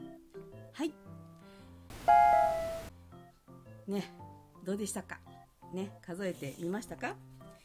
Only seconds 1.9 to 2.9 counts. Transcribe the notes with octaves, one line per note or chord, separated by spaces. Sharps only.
F5 G#5
E5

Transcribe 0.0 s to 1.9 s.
はい。